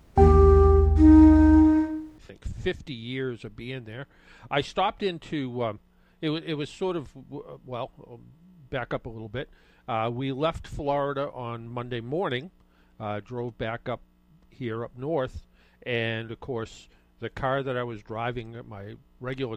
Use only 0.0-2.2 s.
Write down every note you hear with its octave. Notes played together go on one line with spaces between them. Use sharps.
A1 D#2 G4 G5
D#4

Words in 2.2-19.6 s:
think, 50 years of being there. I stopped into, um, it, w- it was sort of, well, um, back up a little bit. Uh, we left Florida on Monday morning, uh, drove back up here up north, and of course, the car that I was driving, my regular